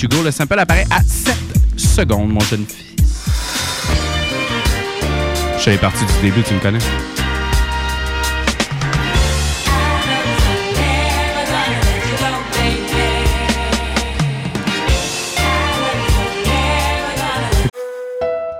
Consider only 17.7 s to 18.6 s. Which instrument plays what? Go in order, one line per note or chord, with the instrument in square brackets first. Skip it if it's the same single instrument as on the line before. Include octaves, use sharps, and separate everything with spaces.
[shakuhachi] B4
[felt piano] E5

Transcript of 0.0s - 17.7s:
You Go. Le sample apparaît à 7 secondes, mon jeune fils. Je suis parti du début, tu me connais. C'est